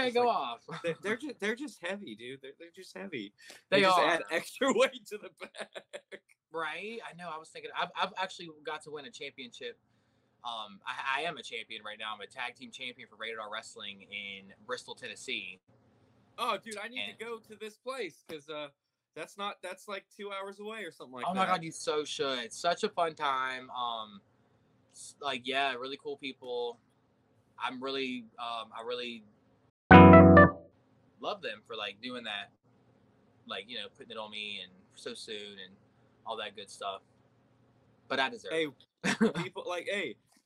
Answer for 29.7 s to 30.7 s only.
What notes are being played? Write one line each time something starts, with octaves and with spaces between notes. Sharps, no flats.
F#2 E3 B3 E4 F#5
E5
D5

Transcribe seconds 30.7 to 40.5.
love them for like doing that, like you know, putting it on me and so soon and all that good stuff. But I deserve. It. Hey, it. people like hey